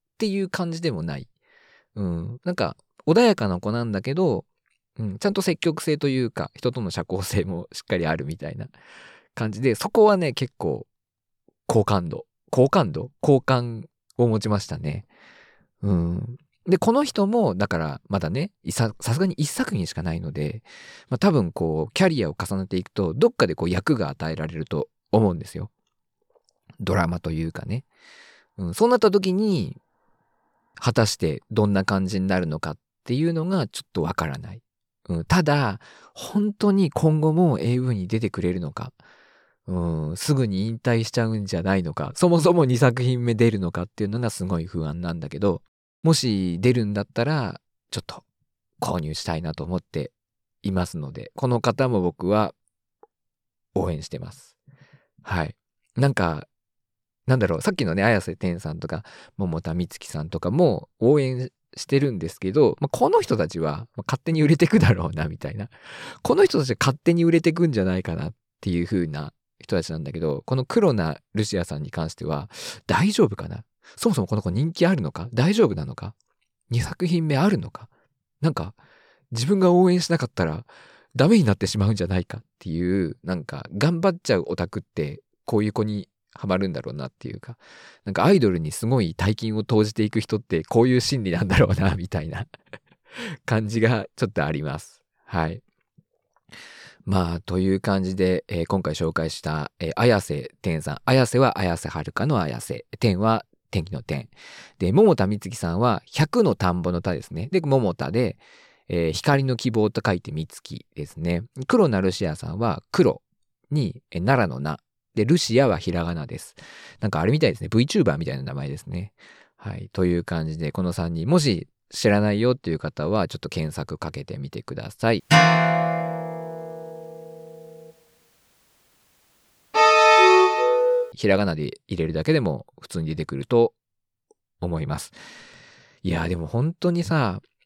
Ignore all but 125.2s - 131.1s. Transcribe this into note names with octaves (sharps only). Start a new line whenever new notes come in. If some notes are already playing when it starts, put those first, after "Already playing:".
E3 A#3 F#4 C5 D5
A4 D#5
F#4
B4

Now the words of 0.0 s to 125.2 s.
ていう感じでもない。うん。なんか穏やかな子なんだけど、うん、ちゃんと積極性というか、人との社交性もしっかりあるみたいな感じで、そこはね、結構、好感度、好感度？好感を持ちましたね。うん。で、この人も、だから、まだね、さすがに一作品しかないので、まあ、多分こう、キャリアを重ねていくと、どっかでこう、役が与えられると思うんですよ。ドラマというかね。うん、そうなった時に、果たしてどんな感じになるのかっていうのがちょっとわからない。うん、ただ、本当に今後も AV に出てくれるのか、うん、すぐに引退しちゃうんじゃないのか、そもそも2作品目出るのかっていうのがすごい不安なんだけど、もし出るんだったら、ちょっと購入したいなと思っていますので、この方も僕は応援してます。はい。なんか、なんだろう、さっきのね、綾瀬天さんとか、桃田美月さんとかも応援してるんですけど、まあ、この人たちは勝手に売れてくだろうな、みたいな。この人たちは勝手に売れてくんじゃないかなっていう風な人たちなんだけど、この黒なルシアさんに関しては、大丈夫かな？そもそもこの子人気あるのか？大丈夫なのか ?2 作品目あるのか？なんか、自分が応援しなかったらダメになってしまうんじゃないかっていう、なんか、頑張っちゃうオタクって、こういう子にハマるんだろうなっていうか、なんかアイドルにすごい大金を投じていく人ってこういう心理なんだろうな、みたいな感じがちょっとあります。はい。まあ、という感じで、えー、今回紹介した、えー、綾瀬天さん。綾瀬は綾瀬はるかの綾瀬。天は天気の天。で、桃田美月さんは100の田んぼの田ですね。で、桃田で、えー、光の希望と書いて美月ですね。黒なルシアさんは黒に、えー、奈良の名。で、ルシアはひらがなです。なんかあれみたいですね。VTuber みたいな名前ですね。はい。という感じで、この3人、もし知らないよっていう方は、ちょっと検索かけてみてください。